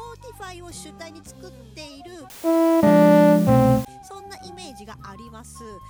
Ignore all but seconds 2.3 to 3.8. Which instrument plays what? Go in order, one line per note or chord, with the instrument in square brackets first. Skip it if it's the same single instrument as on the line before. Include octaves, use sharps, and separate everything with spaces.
[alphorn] E4
[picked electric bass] F3 G#3 [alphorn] D4
[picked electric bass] C2 B2 A3 [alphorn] C4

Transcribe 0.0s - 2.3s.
Spotify を主体に作っている